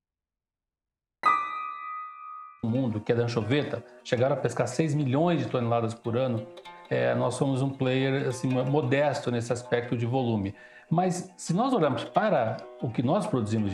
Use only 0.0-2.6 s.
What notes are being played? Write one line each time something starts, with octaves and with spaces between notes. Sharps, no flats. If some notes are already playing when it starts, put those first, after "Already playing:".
D6 D#6 B6